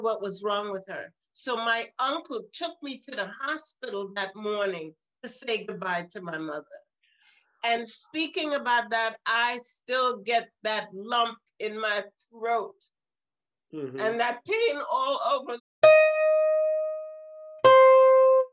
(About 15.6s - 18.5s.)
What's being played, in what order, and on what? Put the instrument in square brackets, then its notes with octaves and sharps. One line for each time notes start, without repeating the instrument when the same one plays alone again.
[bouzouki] D#5
C5